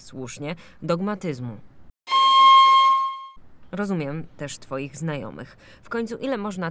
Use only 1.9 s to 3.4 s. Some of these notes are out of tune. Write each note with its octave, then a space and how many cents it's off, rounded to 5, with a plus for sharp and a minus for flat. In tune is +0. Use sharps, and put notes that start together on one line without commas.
C6 +40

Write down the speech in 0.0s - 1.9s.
słusznie dogmatyzmu.